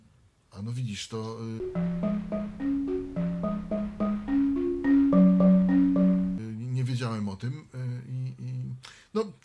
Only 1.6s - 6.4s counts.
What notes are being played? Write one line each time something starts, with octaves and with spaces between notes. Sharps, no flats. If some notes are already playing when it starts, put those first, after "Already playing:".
Already playing: F#4
F3
G#3
G#3
C#4
F#4
F3
G#3
G#3
G#3
C#4
F4
C#4
F#3
F#3
C#4
F#3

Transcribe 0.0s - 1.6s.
A no widzisz, to y,